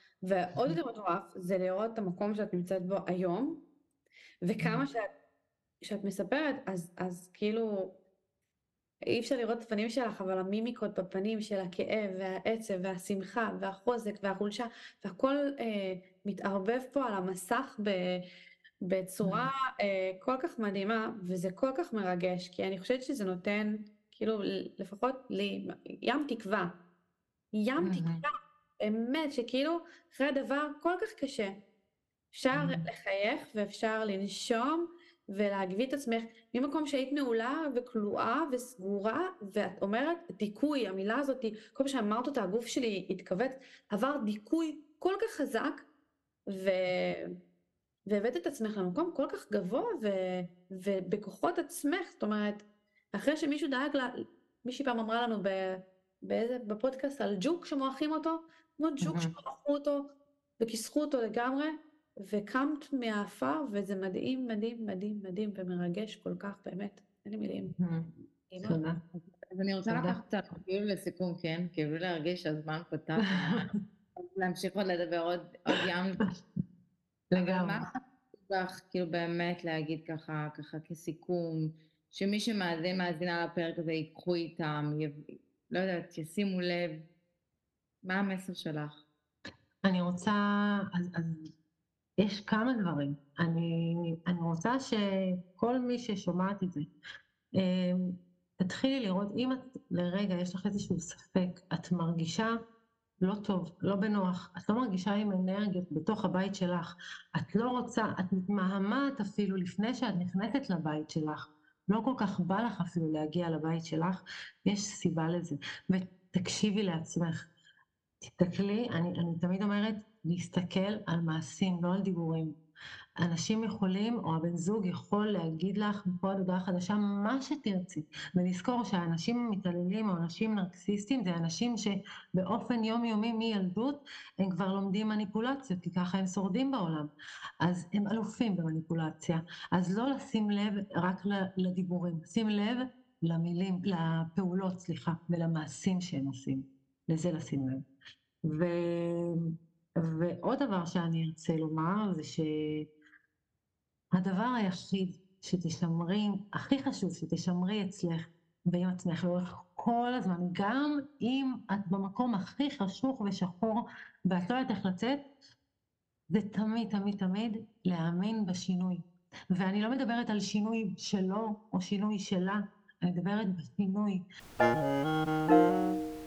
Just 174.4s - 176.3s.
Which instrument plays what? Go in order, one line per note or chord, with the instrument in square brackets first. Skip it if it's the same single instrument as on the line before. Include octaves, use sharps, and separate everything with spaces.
[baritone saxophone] A#2 [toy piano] B4 D#5 G#5
[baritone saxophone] D#3
C#3
D#3
D#3
[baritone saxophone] F3 [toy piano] D#4 A#4 F5
[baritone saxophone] F#3